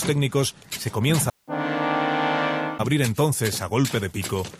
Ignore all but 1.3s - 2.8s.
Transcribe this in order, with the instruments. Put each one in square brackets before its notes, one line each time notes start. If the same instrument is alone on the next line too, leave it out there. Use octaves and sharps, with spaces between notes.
[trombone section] D3 D#3 A#3 C4 D4